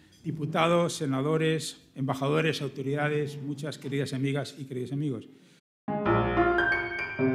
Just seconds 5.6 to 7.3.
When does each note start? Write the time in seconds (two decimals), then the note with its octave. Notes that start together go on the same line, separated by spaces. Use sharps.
5.88 G#3
6.06 A#1
6.37 F4
6.58 G6
6.72 C#7
6.99 D7
7.19 C3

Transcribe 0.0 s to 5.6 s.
diputados, senadores, embajadores, autoridades, muchas queridas amigas y queridos amigos.